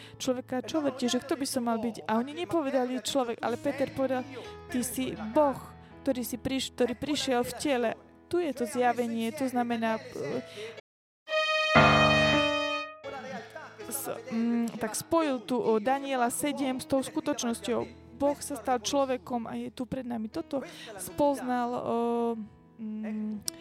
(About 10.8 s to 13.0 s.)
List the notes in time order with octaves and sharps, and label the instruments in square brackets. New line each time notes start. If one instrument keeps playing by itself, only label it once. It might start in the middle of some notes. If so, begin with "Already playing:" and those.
[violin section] D#5
[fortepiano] D2 G2 F5
D4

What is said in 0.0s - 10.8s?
človeka, čo hovoríte, že kto by som mal byť? A oni nepovedali človek, ale Peter povedal, ty si Boh, ktorý, si priš, ktorý prišiel v tele. Tu je to zjavenie, to znamená,